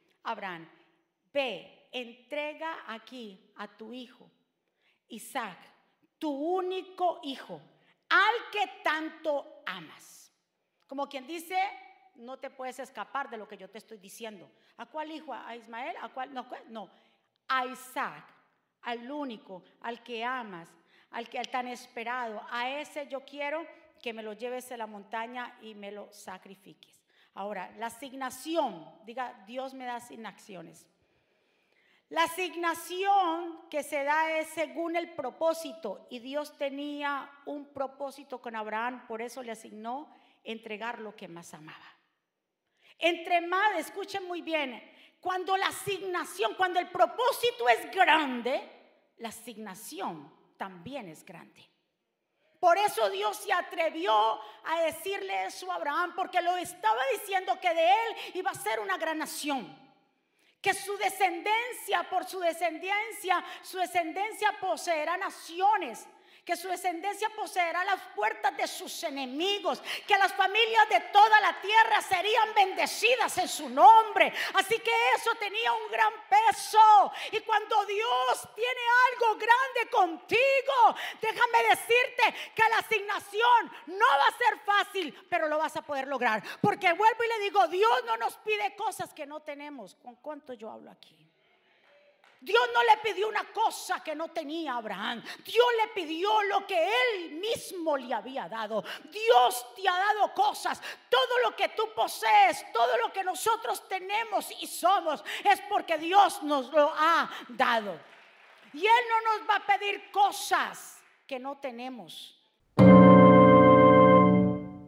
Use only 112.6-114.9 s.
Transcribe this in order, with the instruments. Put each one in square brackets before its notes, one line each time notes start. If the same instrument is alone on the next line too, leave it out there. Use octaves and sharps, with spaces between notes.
[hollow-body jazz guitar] B1 [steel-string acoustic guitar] F#2 [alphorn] D3 [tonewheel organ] C5